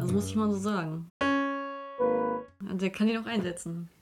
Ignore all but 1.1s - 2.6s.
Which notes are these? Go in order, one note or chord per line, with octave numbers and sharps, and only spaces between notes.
C#4
G#1 A#3 B4